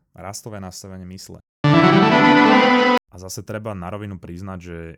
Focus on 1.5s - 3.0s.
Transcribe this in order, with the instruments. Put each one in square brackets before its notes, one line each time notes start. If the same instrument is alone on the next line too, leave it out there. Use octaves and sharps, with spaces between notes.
[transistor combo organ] D3
[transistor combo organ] E3 [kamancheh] E4
[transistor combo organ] F#3
G3
A3
[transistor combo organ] B3 [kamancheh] D4
[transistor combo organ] B3
B3
A3
[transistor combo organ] B3 [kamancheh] C4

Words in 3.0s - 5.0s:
A zase treba na rovinu priznať, že